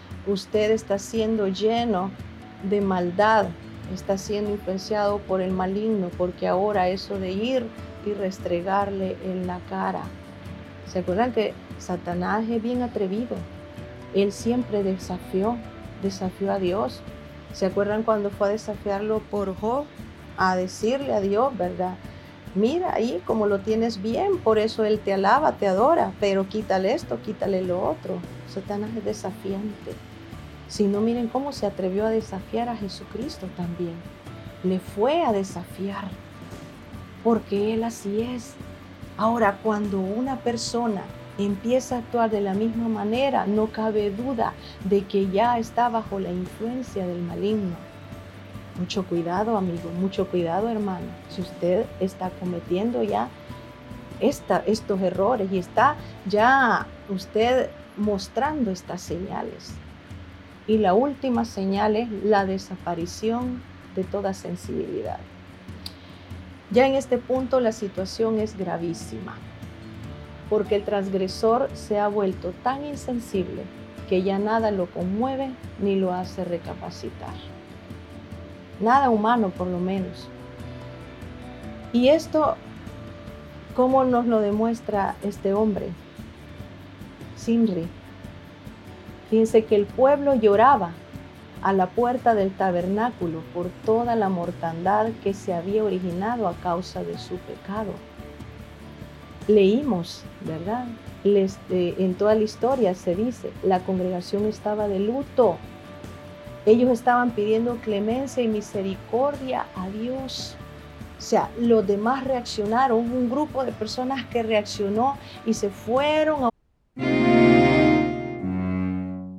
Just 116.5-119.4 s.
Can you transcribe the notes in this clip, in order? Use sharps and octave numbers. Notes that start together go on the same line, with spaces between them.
D2 C3 A#3 D#4 F4
F#2